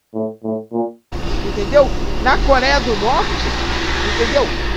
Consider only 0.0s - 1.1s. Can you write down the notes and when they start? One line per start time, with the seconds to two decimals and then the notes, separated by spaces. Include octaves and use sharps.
0.13 A2
0.43 A2
0.72 A#2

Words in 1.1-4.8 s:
Entendeu? Na Coreia do Norte, entendeu?